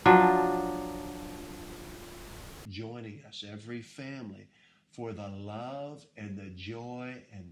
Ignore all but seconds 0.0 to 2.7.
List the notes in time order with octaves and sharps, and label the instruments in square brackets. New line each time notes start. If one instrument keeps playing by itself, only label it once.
[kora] F3 F#3 D4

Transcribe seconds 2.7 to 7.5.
joining us, every family for the love and the joy and